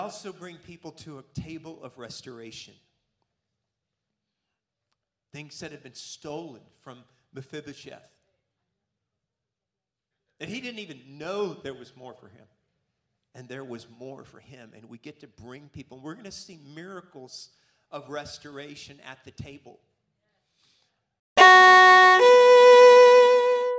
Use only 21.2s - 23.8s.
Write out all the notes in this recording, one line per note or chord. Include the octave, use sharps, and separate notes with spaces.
F#4
B4